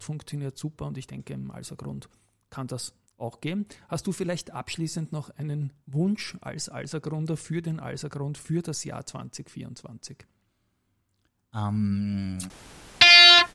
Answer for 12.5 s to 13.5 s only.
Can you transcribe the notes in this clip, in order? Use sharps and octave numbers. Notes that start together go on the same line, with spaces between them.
F4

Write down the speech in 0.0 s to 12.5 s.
funktioniert super und ich denke, im Alsergrund kann das auch geben. Hast du vielleicht abschließend noch einen Wunsch als Alsergründer für den Alsergrund für das Jahr 2024? Ähm,